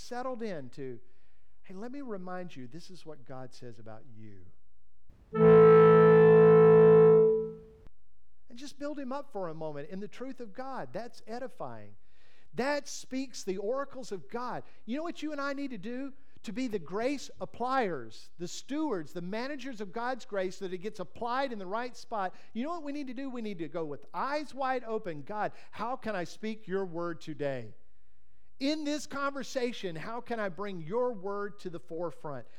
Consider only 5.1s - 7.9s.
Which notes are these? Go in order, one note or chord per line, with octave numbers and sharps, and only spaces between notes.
E3 A3 A4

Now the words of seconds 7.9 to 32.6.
and just build him up for a moment in the truth of God. That's edifying. That speaks the oracles of God. You know what you and I need to do? To be the grace appliers, the stewards, the managers of God's grace so that it gets applied in the right spot. You know what we need to do? We need to go with eyes wide open. God, how can I speak your word today? In this conversation, how can I bring your word to the forefront?